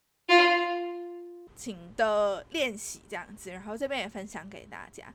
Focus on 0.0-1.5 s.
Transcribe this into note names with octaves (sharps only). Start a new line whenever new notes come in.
F4